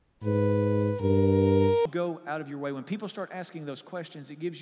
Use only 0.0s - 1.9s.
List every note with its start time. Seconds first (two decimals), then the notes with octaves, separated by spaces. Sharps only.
0.24 G#2 B4
1.01 G2 A#4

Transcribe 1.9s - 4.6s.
go out of your way? When people start asking those questions, it gives